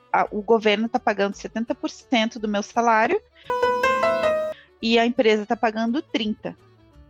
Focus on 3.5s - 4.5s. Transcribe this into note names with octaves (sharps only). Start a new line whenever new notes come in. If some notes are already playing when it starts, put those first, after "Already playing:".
Already playing: B4
B4
C5
E5
D#5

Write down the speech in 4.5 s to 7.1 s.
e a empresa está pagando 30%